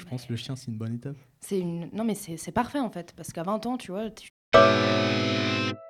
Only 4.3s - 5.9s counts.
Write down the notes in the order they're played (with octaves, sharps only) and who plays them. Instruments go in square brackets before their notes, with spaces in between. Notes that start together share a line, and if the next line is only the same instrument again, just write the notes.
[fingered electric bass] G#2 B2 [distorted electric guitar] C4 F#5 [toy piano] B4 C#5 D6 [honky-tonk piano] E5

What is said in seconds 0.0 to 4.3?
je pense que le chien, c'est une bonne étape. C'est une... Non, mais c'est c'est parfait en fait, parce qu'à 20 ans, tu vois, tu,